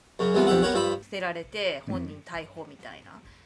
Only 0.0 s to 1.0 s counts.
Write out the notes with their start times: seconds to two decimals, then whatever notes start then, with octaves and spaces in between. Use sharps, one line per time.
0.19 F#2 C#3
0.34 C2 C3 E3 B3 F4
0.47 B1 F2 G4 E5 F#5
0.62 B3 G4 A#4 C#5 F#5
0.74 G2 F3 E5 B5